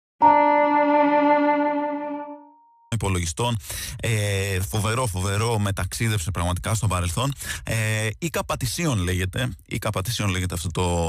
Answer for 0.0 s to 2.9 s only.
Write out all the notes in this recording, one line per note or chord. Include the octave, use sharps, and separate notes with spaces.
D4 A#5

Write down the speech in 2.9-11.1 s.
υπολογιστών. Ε, φοβερό, φοβερό. Μεταξίδευσε πραγματικά στο παρελθόν. Ε, η Καπατησίων λέγεται. Η Καπατησίων λέγεται αυτό το